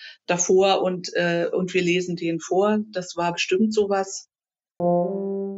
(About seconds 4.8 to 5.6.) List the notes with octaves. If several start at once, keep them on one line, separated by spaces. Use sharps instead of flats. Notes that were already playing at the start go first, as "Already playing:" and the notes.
Already playing: F3
G3